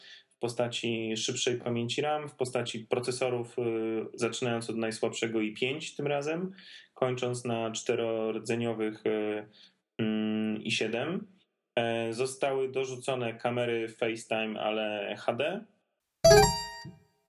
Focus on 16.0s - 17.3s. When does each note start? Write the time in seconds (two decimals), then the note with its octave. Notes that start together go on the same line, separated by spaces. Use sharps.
16.25 E5
16.31 G#4
16.37 G5
16.43 A#5